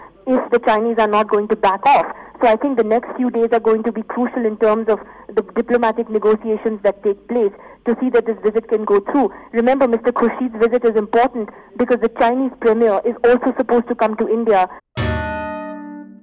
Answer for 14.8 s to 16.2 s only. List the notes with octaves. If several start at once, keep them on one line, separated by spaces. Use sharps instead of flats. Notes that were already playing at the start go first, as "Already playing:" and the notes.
D#2 G#2 B2 G3 A#3 D4 D#5 C#6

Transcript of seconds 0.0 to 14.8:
if the Chinese are not going to back off. So I think the next few days are going to be crucial in terms of the diplomatic negotiations that take place to see that this visit can go through. Remember, Mr. Khurshid's visit is important because the Chinese premier is also supposed to come to India